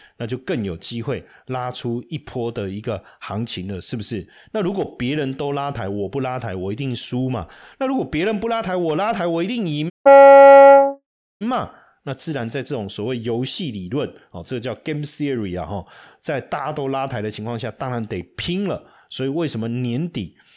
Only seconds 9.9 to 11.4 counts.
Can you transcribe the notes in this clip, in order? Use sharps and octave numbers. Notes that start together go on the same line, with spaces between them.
C#4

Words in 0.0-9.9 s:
那就更有机会拉出一波的一个行情了，是不是？那如果别人都拉抬，我不拉抬，我一定输嘛？那如果别人不拉抬，我拉抬，我一定赢？